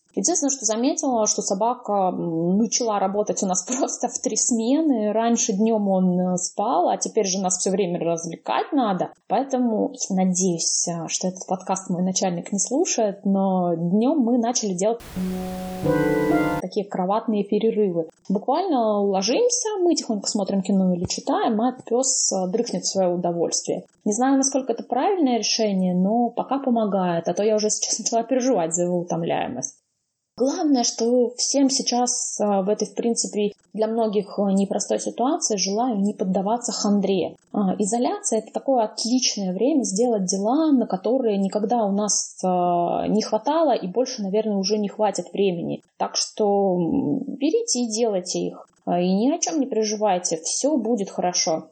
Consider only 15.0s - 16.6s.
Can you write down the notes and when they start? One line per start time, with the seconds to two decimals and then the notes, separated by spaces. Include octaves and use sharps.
15.16 F#3
15.83 D3 D#3 D4 B4 C5
16.29 D4 D#4 F4 F5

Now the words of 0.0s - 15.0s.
Единственное, что заметила, что собака начала работать у нас просто в три смены. Раньше днем он э, спал, а теперь же нас все время развлекать надо. Поэтому надеюсь, э, что этот подкаст мой начальник не слушает, но днем мы начали делать